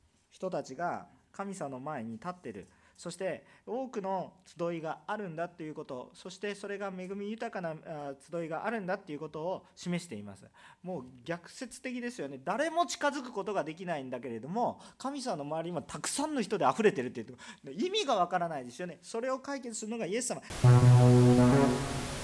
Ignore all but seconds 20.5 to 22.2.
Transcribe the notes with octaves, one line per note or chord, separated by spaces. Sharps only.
B2
B2
B2
C#3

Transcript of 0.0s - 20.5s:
人たちが神様の前に立ってる。そして多くの集いがあるんだということそしてそれが恵み豊かな集いがあるんだということを示しています。もう逆説的ですよね。誰も近づくことができないんだけれども神様の周りにたくさんの人で溢れてるっていうと意味がわからないですよね。それを解決するのがイエス様。